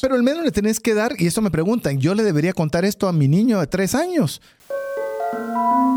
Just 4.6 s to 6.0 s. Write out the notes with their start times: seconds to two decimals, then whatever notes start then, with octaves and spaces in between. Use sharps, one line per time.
4.70 C#5
4.97 A4
5.20 F5
5.33 A#3
5.55 B5
5.71 C4